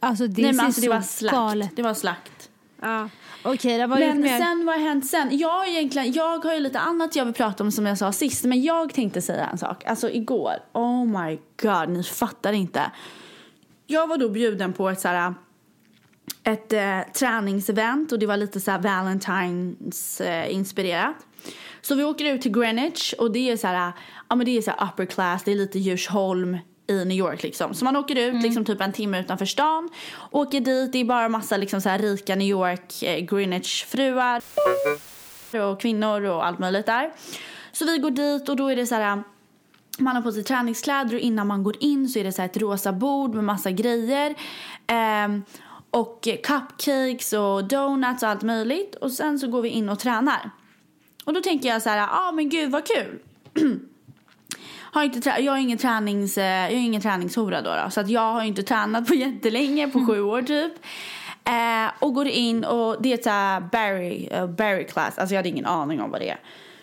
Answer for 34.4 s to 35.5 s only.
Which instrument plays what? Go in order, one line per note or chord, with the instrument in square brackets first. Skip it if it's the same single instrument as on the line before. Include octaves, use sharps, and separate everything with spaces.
[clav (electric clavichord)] D5
[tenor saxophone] B2 [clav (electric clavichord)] C#5
[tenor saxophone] D3